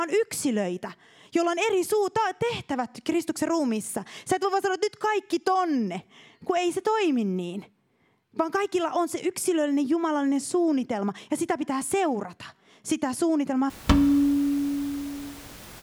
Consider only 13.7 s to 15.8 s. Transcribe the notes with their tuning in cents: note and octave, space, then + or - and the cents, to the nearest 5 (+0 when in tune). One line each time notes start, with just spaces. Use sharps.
C#4 +40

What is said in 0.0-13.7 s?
on yksilöitä, joilla on eri suuta tehtävät Kristuksen ruumissa. Sä et voi vaan sanoa, että nyt kaikki tonne, kun ei se toimi niin. Vaan kaikilla on se yksilöllinen jumalallinen suunnitelma ja sitä pitää seurata. Sitä suunnitelmaa